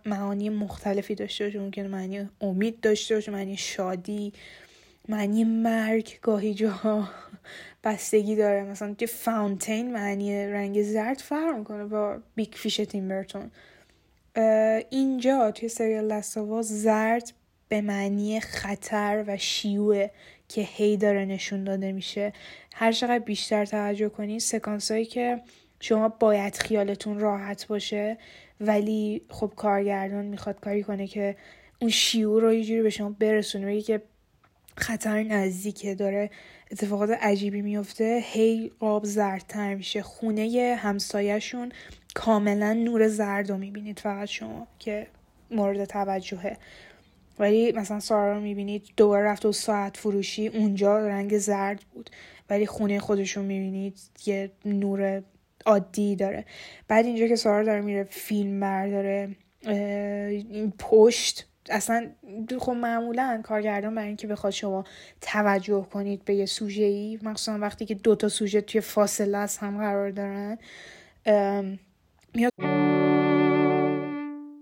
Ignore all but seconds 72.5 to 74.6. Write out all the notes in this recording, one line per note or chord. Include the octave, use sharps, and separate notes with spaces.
D3 F#3 D4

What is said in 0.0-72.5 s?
معانی مختلفی داشته باشه. ممکنه معنی امید داشته باشه معنی شادی معنی مرگ. گاهی جاها بستگی داره. مثلا توی The Fountain معنی رنگ زرد فرق می‌کنه با Big Fish تیم برتون اینجا توی سریال Last of Us زرد به معنی خطر و شیوعه که هی داره نشون داده میشه. هر چقدر بیشتر توجه کنید سکانس هایی که شما باید خیالتون راحت باشه ولی خب کارگردان می‌خواد کاری کنه که اون شیور رو یه جوری به شما برسونه بگه که خطر نزدیکه. داره اتفاقات عجیبی میفته. هی قاب زردتر میشه. خونه همسایهشون کاملا نور زرد رو می‌بینید. فقط شما که مورد توجهه. ولی مثلا سارا رو می‌بینید. دوباره رفت و ساعت فروشی. اونجا رنگ زرد بود. ولی خونه خودشون می‌بینید. یه نور عادی داره. بعد اینجا که سارا داره میره فیلم برداره پشت اصلا خب معمولا کارگردان برای اینکه بخواد شما توجه کنید به یه سوژه ای مخصوصا وقتی که دوتا سوژه توی فاصله از هم قرار دارن یا